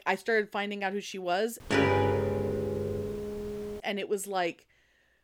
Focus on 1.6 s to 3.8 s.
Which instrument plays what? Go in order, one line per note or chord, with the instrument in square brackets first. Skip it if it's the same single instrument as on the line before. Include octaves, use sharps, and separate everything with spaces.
[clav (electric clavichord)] G1 G4 D5 [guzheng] C#3 A#4 B4 [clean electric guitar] G#3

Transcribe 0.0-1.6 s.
I started finding out who she was,